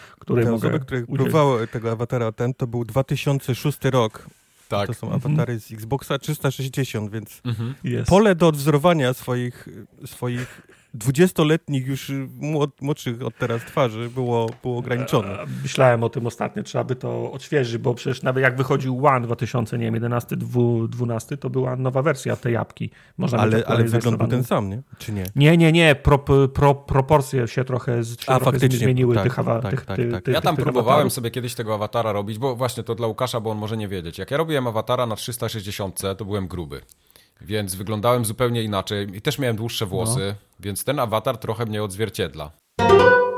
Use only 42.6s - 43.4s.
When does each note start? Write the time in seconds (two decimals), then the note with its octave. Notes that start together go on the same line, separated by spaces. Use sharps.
42.79 A#3
42.89 G4
42.99 B4